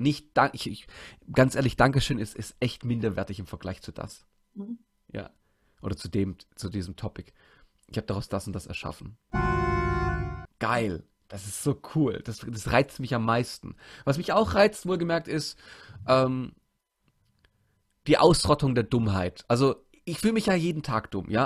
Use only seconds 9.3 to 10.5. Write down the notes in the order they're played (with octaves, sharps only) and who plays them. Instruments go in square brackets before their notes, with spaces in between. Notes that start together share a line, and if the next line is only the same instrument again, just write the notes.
[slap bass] G#1 C#2 G2 [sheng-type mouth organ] F4 F#4 F#5